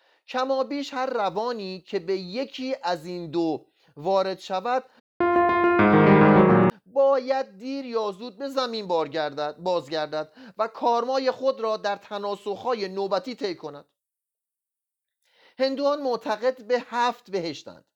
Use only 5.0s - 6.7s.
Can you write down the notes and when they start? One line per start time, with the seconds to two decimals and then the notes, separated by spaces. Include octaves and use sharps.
5.20 F4
5.36 F4
5.49 F4
5.64 F4
5.79 G#2
5.93 D#3
6.07 G3
6.21 G#2
6.36 F#3
6.49 A#2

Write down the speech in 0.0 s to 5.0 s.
کما بیش هر روانی که به یکی از این دو وارد شود